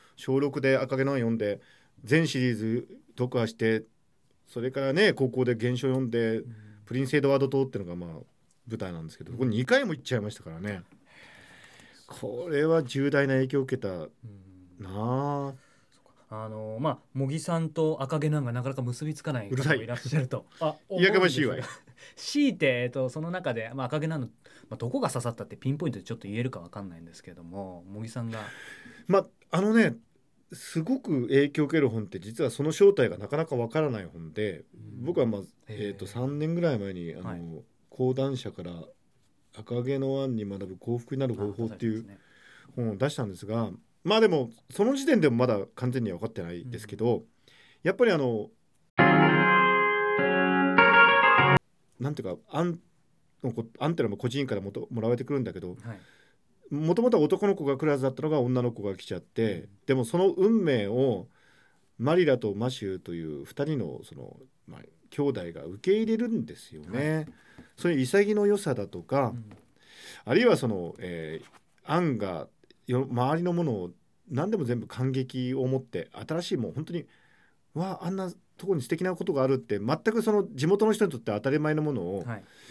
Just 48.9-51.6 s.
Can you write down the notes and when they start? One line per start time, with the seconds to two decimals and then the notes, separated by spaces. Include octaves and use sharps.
48.99 D#3 F#3 C4 F4 G#4
49.22 A#4
49.29 G#4 C5
50.19 F#3 C#4
50.78 A#4 C#5
50.93 A#4 C#5
51.08 A#4 C#5
51.23 G#4 C5
51.38 C#3 F#3 F#4 A#4